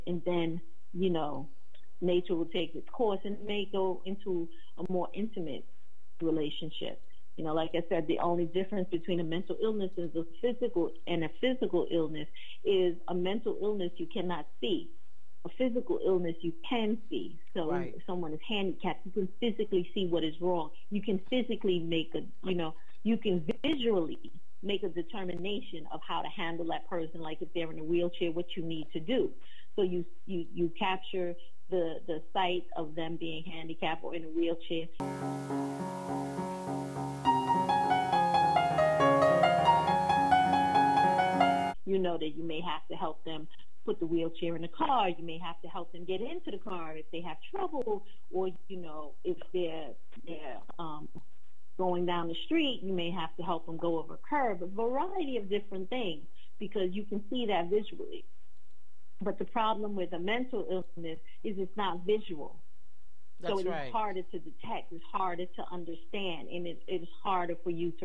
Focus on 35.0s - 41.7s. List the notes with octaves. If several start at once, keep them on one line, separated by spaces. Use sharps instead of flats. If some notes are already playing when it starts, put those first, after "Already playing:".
Already playing: C#2 F#3
C#2
C#3
F#3
C#2
F#3
C#2
C#2
C3 A#5
A#5
F#3
G#5
C#2
F#5
F3 G#5
G#5
D#2
F5
D#2
D#5
C#3 C#5
D#5
F3
F5
D#2
A#5
F#3 G#5
G#5
F#2
F#5
F#2
G#5
C#3 G#5
G#5
F#3
F#5
F#2
F5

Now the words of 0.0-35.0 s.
And then, you know, nature will take its course and may go into a more intimate relationship. You know, like I said, the only difference between a mental illness and a physical and a physical illness is a mental illness you cannot see. A physical illness you can see. So Right. if someone is handicapped, you can physically see what is wrong. You can physically make a, you know, you can visually make a determination of how to handle that person, like if they're in a wheelchair, what you need to do. So you you you capture the the sight of them being handicapped or in a wheelchair.